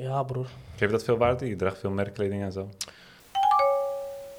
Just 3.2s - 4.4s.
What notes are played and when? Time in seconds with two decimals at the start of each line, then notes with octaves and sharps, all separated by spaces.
3.35 G5
3.43 G#5
3.51 D6
3.59 C#5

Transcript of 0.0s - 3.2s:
Ja, broer. Geef dat veel waarde? Je draagt veel merkkleding en zo.